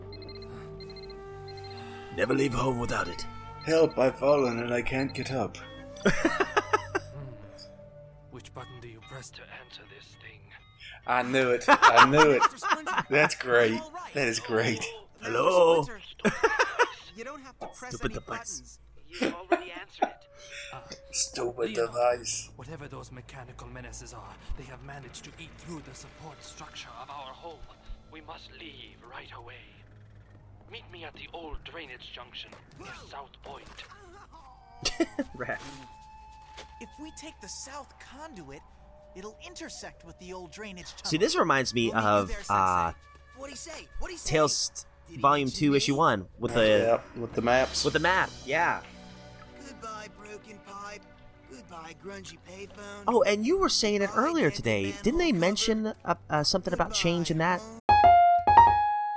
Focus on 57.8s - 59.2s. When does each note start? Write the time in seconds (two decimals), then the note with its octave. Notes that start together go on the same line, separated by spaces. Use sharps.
57.89 G#5
58.04 F5
58.47 G#5
58.57 A#5
58.67 G#5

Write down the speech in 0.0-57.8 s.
Never leave home without it. Help! I've fallen and I can't get up. Which button do you press to enter this thing? I knew it. I knew it. That's great. All right. That is great. Oh, Hello. You don't have to press Stupid any device. buttons. You already answered it. Stupid Leon. device. Whatever those mechanical menaces are, they have managed to eat through the support structure of our home. We must leave right away. Meet me at the old drainage junction near South Point. Right. If we take the south conduit, it'll intersect with the old drainage tunnel. See, this reminds me We'll of there, uh, What'd he say? What'd he say? Tales Volume 2, me? Issue 1 with the Yep, with the maps. with the map. Yeah. Goodbye, broken pipe. Goodbye, grungy payphone. Oh, and you were saying it earlier today. Didn't they mention uh, uh, something about change in that